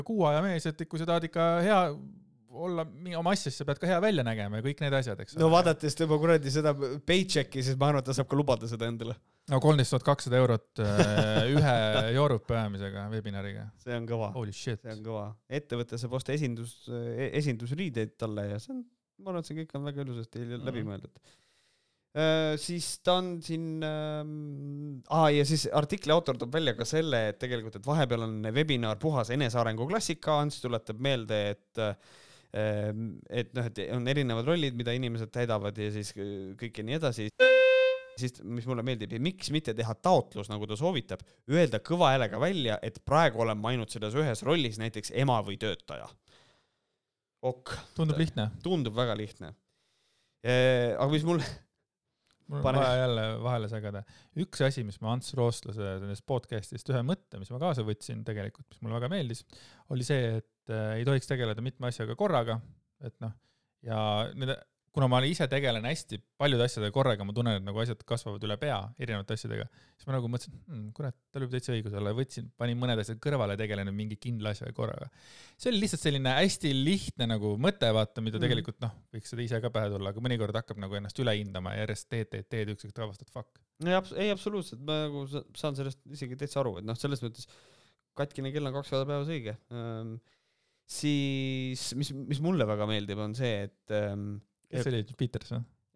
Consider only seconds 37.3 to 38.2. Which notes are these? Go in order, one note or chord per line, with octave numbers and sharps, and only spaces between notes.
C5